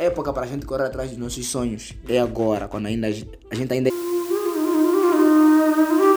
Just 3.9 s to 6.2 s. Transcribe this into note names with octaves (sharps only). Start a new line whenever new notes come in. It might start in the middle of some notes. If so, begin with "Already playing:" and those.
Already playing: F4
G4
G#4
F4
D#4
F4
D#4
F4
G4
F4
D#4
F4
G4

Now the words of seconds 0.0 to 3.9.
época para a gente correr atrás dos nossos sonhos é agora, quando ainda a gente ainda